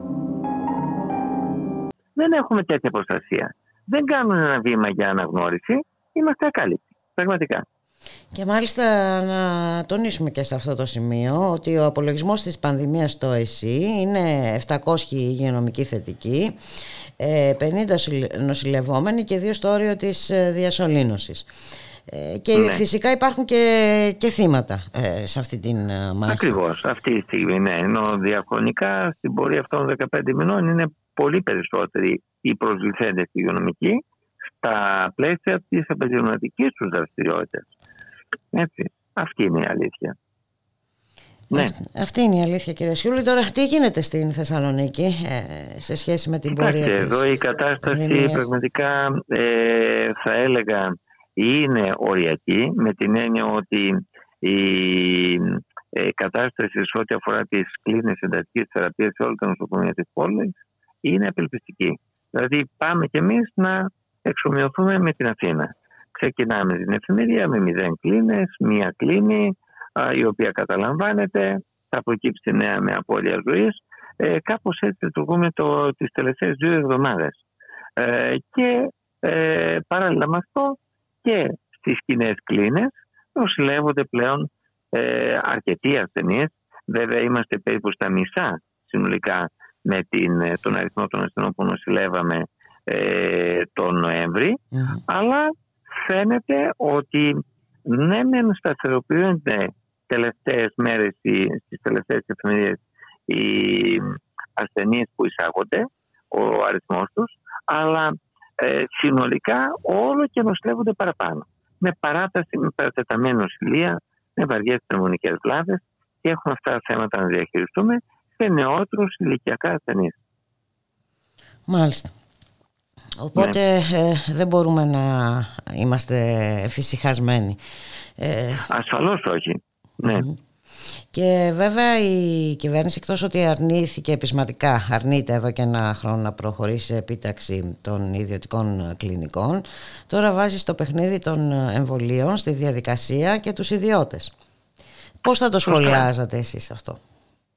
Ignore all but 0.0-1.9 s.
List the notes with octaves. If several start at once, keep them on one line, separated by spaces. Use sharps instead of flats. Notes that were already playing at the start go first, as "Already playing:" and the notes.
Already playing: F#2 C4
D#3
G3
C4 G#5
F#2
A#5
D#3
G#5
G3
G5
C4 G#5
F#2
D#3
G3